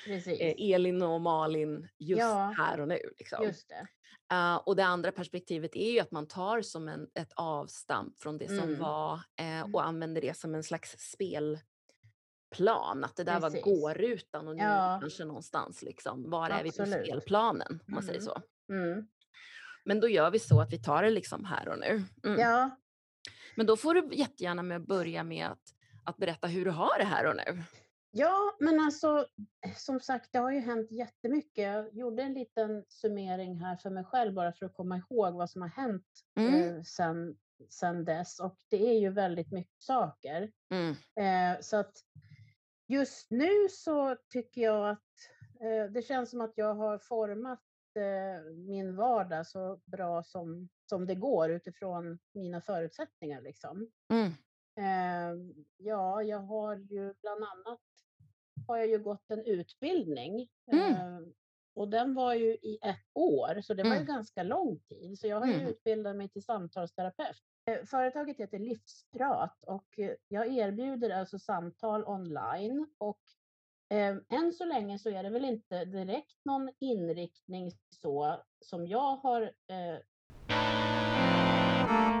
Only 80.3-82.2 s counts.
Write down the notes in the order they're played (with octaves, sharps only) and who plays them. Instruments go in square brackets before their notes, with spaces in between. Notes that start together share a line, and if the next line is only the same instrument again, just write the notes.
[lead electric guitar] A2 [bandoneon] D4 D#4 B4
[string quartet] F3 C4
[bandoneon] G3 D4 A4 [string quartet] A3 A#3